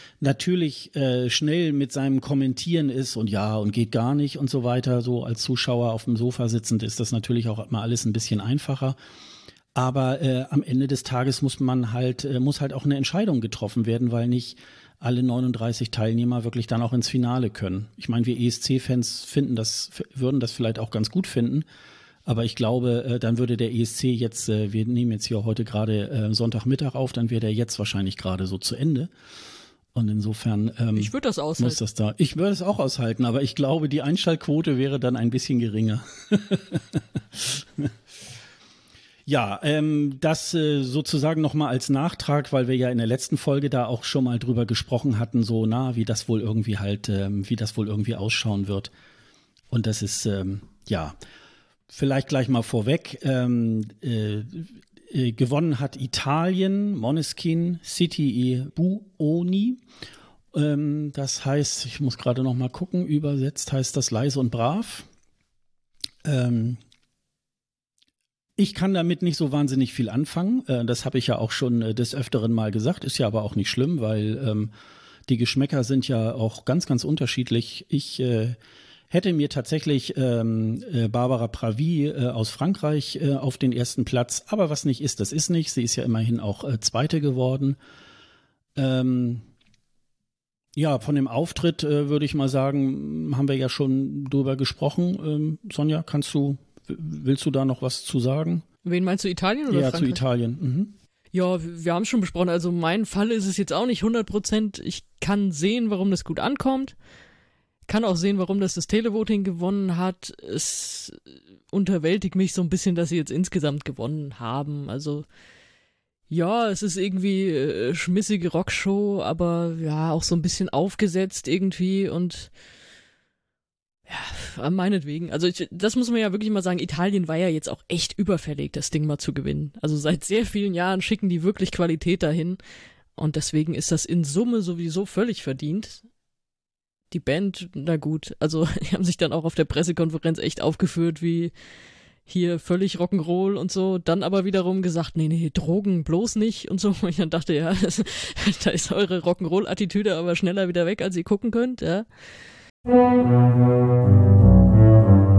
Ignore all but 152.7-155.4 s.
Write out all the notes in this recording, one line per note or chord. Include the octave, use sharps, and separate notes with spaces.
B3
B2
B2
G2
B1
A2
G2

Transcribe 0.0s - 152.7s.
natürlich äh, schnell mit seinem Kommentieren ist und ja und geht gar nicht und so weiter, so als Zuschauer auf dem Sofa sitzend, ist das natürlich auch immer alles ein bisschen einfacher. Aber äh, am Ende des Tages muss man halt, äh, muss halt auch eine Entscheidung getroffen werden, weil nicht alle 39 Teilnehmer wirklich dann auch ins Finale können. Ich meine, wir ESC-Fans finden das, würden das vielleicht auch ganz gut finden. Aber ich glaube, äh, dann würde der ESC jetzt, äh, wir nehmen jetzt hier heute gerade äh, Sonntagmittag auf, dann wäre der jetzt wahrscheinlich gerade so zu Ende. Und insofern ähm, ich würde das aushalten. Muss das da. Ich würde es auch aushalten, aber ich glaube, die Einschaltquote wäre dann ein bisschen geringer. ja, ähm, das äh, sozusagen nochmal als Nachtrag, weil wir ja in der letzten Folge da auch schon mal drüber gesprochen hatten, so na, wie das wohl irgendwie halt, ähm, wie das wohl irgendwie ausschauen wird. Und das ist ähm, ja vielleicht gleich mal vorweg. Ähm, äh, äh, gewonnen hat Italien, Moneskin, City e Buoni. Ähm, das heißt, ich muss gerade noch mal gucken, übersetzt heißt das leise und brav. Ähm, ich kann damit nicht so wahnsinnig viel anfangen. Äh, das habe ich ja auch schon äh, des Öfteren mal gesagt, ist ja aber auch nicht schlimm, weil ähm, die Geschmäcker sind ja auch ganz, ganz unterschiedlich. Ich äh, hätte mir tatsächlich ähm, äh, Barbara Pravi äh, aus Frankreich äh, auf den ersten Platz, aber was nicht ist, das ist nicht. Sie ist ja immerhin auch äh, Zweite geworden. Ähm, ja, von dem Auftritt äh, würde ich mal sagen, haben wir ja schon drüber gesprochen. Ähm, Sonja, kannst du, willst du da noch was zu sagen? Wen meinst du, Italien oder Ja, Frankreich? zu Italien. Mhm. Ja, wir haben schon besprochen, also mein Fall ist es jetzt auch nicht 100 Prozent. Ich kann sehen, warum das gut ankommt kann auch sehen, warum das das Televoting gewonnen hat. Es unterwältigt mich so ein bisschen, dass sie jetzt insgesamt gewonnen haben. Also ja, es ist irgendwie äh, schmissige Rockshow, aber ja, auch so ein bisschen aufgesetzt irgendwie und ja, meinetwegen. Also ich, das muss man ja wirklich mal sagen, Italien war ja jetzt auch echt überfällig, das Ding mal zu gewinnen. Also seit sehr vielen Jahren schicken die wirklich Qualität dahin. Und deswegen ist das in Summe sowieso völlig verdient die Band, na gut, also die haben sich dann auch auf der Pressekonferenz echt aufgeführt wie hier völlig Rock'n'Roll und so, dann aber wiederum gesagt, nee, nee, Drogen bloß nicht und so. Und ich dann dachte, ja, das, da ist eure Rock'n'Roll-Attitüde aber schneller wieder weg, als ihr gucken könnt, ja.